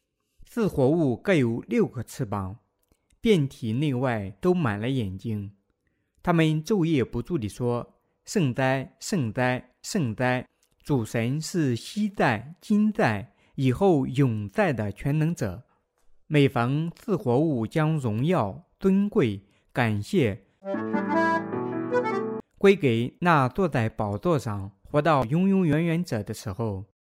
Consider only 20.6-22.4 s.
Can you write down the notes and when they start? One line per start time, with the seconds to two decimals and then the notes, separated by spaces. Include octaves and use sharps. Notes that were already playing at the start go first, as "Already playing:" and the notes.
20.64 G3
20.74 A2 A3
20.93 G3 D4
21.07 D4
21.13 A2 E4
21.33 E3
21.52 B2
21.72 E4
21.92 B2 B4
22.03 A4
22.11 A3 G4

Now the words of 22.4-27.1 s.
归给那坐在宝座上、活到永永远远者的时候，